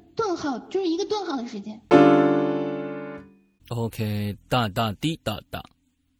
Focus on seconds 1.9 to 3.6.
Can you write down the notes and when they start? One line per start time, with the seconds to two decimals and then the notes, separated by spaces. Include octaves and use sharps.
1.91 D3 G3 C#4 D4 F4 A4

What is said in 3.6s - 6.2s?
OK，哒哒滴哒哒，